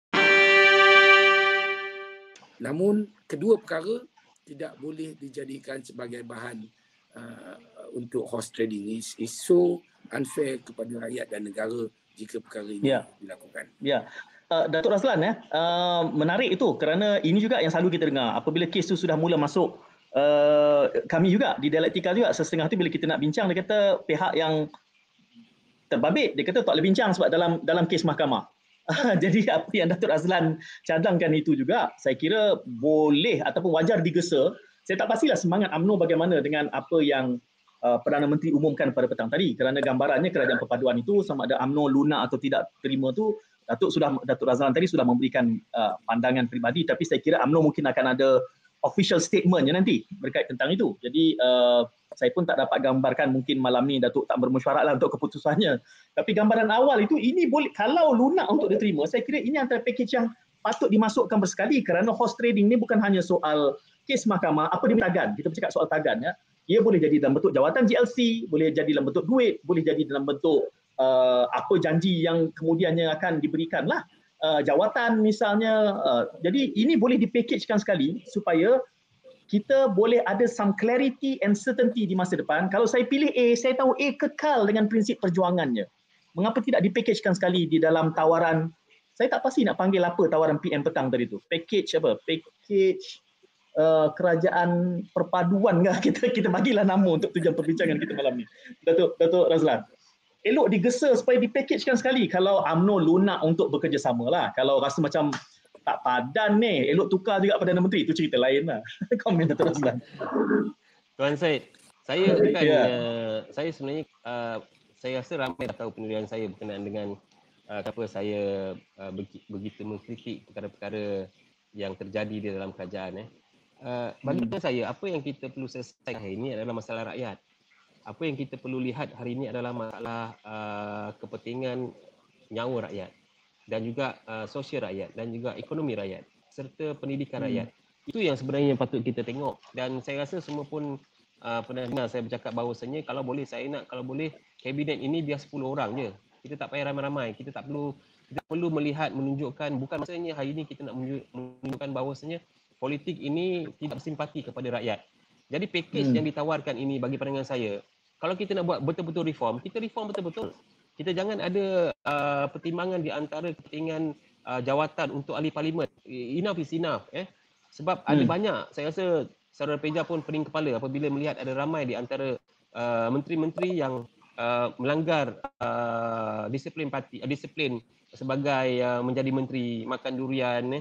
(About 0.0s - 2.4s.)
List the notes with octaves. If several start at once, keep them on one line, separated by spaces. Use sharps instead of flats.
G4 D5